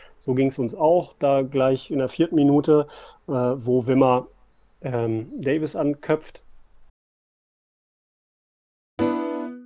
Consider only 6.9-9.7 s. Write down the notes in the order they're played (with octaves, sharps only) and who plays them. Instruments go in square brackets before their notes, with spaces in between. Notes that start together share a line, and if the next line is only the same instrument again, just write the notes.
[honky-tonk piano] B3 [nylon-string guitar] D4 E4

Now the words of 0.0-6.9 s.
So ging es uns auch, da gleich in der vierten Minute, äh, wo Wimmer ähm, Davis anköpft.